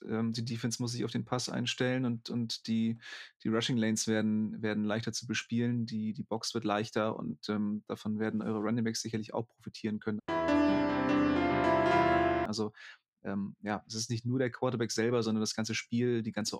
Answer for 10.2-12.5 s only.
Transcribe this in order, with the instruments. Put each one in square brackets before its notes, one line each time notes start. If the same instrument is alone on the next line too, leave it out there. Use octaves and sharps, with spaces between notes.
[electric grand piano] E2 E4
D4
C3 G3
C4
E2 D4
F4
C3 G3
E4
F4
E2 E4